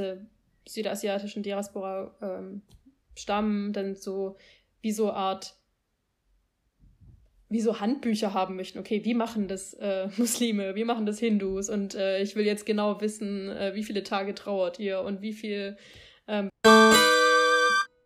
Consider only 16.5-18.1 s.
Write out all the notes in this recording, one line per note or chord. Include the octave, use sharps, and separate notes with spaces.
A3 D6 G6
D#4 B4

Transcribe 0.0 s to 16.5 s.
der südasiatischen Diaspora ähm, stammen, dann so wie so Art wie so Handbücher haben möchten. Okay, wie machen das äh, Muslime, wie machen das Hindus? Und äh, ich will jetzt genau wissen, äh, wie viele Tage trauert ihr und wie viel, ähm,